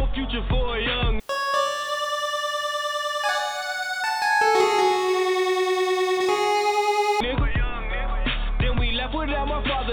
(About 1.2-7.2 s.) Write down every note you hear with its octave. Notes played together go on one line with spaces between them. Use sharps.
C#5
D5
G#5
F#5
A5
G#5
A4
F#4
G#4
F#4
F#4
G#4